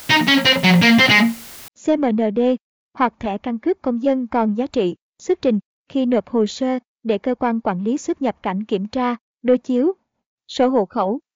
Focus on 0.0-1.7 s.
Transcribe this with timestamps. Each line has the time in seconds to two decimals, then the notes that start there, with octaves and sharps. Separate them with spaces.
0.10 D#4
0.27 C#4
0.45 C4
0.64 F#3
0.81 A#3
0.99 C4
1.09 G#3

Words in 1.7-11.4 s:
CMND hoặc thẻ căn cước công dân còn giá trị, xuất trình khi nộp hồ sơ để cơ quan quản lý xuất nhập cảnh kiểm tra, đối chiếu. Sổ hộ khẩu,